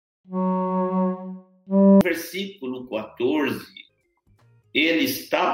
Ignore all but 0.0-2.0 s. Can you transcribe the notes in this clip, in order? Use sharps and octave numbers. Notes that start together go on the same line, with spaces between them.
F#3
G3